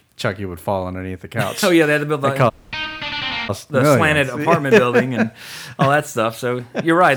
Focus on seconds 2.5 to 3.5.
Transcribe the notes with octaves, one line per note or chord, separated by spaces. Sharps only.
D#4
D4
D4
C4
A#3